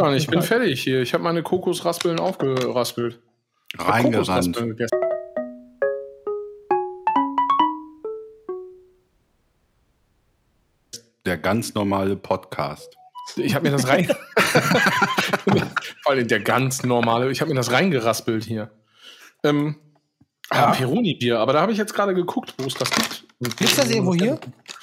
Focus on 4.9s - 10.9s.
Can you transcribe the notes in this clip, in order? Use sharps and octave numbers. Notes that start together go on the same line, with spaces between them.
F#4 D#5
E5
D#5
B3 D#5
G#4 C#5
G#4
F#4 G#5
A5
C#4 B5
B5
C#6
D#4 B5
A4
F#4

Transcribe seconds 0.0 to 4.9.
gar nicht, ich bin fertig hier. Ich habe meine Kokosraspeln aufgeraspelt. Reingerannt.